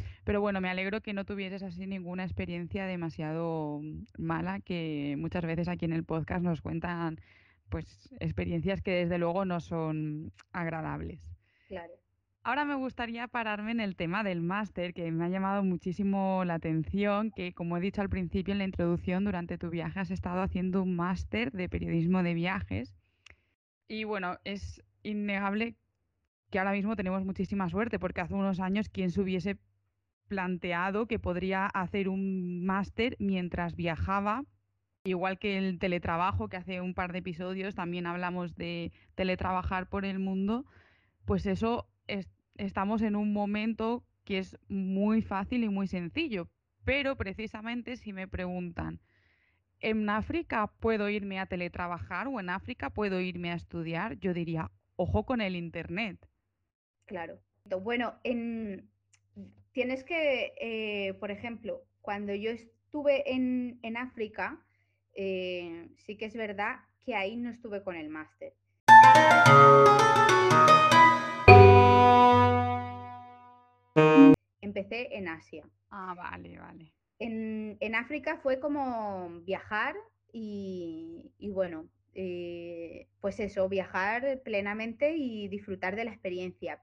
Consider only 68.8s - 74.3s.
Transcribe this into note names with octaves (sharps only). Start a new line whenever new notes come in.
A5
C4
D#4
F5
C#3
G#4
A4
A4
F#4
D#3
D#5
E4
G2 B3 G4 G#4 F#5
D#3
C#4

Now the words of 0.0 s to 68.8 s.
Pero bueno, me alegro que no tuvieses así ninguna experiencia demasiado mala, que muchas veces aquí en el podcast nos cuentan pues experiencias que desde luego no son agradables. Claro. Ahora me gustaría pararme en el tema del máster, que me ha llamado muchísimo la atención, que como he dicho al principio en la introducción, durante tu viaje has estado haciendo un máster de periodismo de viajes. Y bueno, es innegable que ahora mismo tenemos muchísima suerte, porque hace unos años, ¿quién se hubiese planteado que podría hacer un máster mientras viajaba? Igual que el teletrabajo, que hace un par de episodios también hablamos de teletrabajar por el mundo, pues eso estamos en un momento que es muy fácil y muy sencillo. Pero precisamente si me preguntan, ¿en África puedo irme a teletrabajar o en África puedo irme a estudiar? Yo diría, ojo con el Internet. Claro. Bueno, en, tienes que, eh, por ejemplo, cuando yo estuve en, África, eh, sí que es verdad que ahí no estuve con el máster.